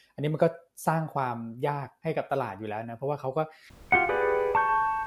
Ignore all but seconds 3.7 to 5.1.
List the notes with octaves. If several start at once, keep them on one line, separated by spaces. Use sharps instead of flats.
F4 G4 F#5
G4 G#4 B4 D5
A5 C#6 G6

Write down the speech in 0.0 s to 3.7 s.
อันนี้มันก็สร้างความยากให้กับตลาดอยู่แล้วนะ เพราะว่าเขาก็